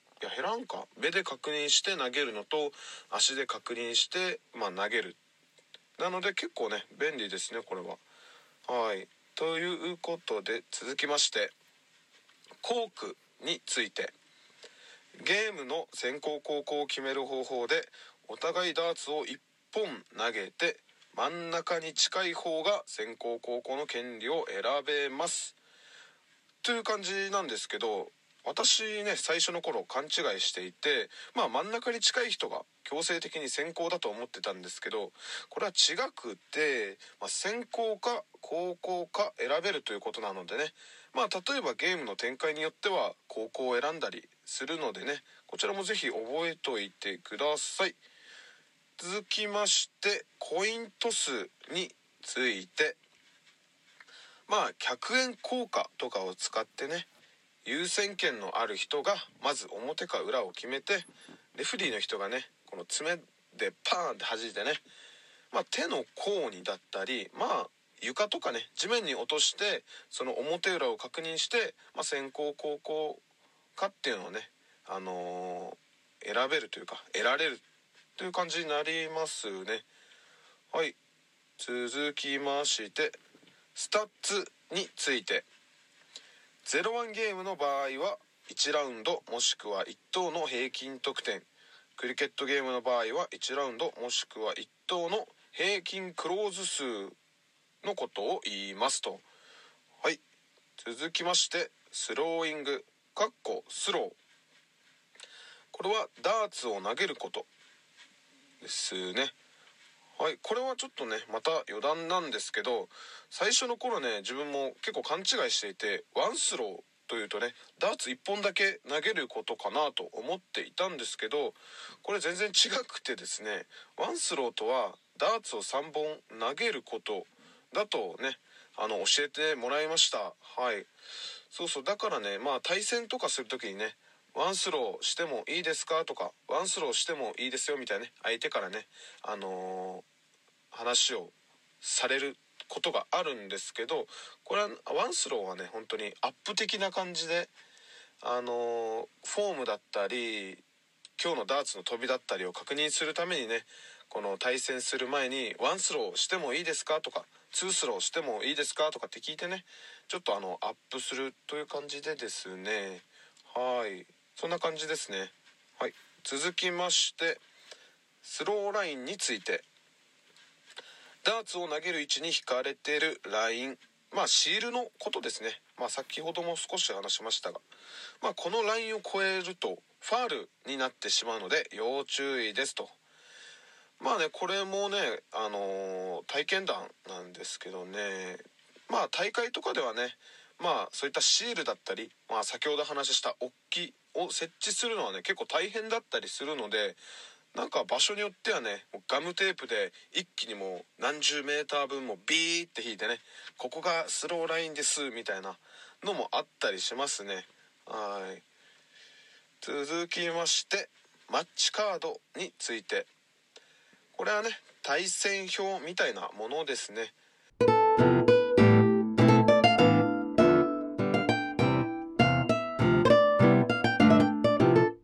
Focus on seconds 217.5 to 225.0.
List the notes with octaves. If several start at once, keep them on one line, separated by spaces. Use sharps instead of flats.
B4
A4
E2 C3 F3 B3 E4
B4
A2 E3 G3 B3 G4
B2 A3 C4 E4 G4
A4
D5
F5
A2 E3 B3 D4 F5
E2 D3 F3 B3 E5
D3 G3 B3
F5
G5
E2 C3 G3 C4 E4 G5
E2 C3 F5
E5
D2 C3 F3
C5
D5
C3 G3 B3 E4
F5
G5
G2 D3 A3 D4 F5
E5
G5
D5
C3 F3 B3 E4 G4
A4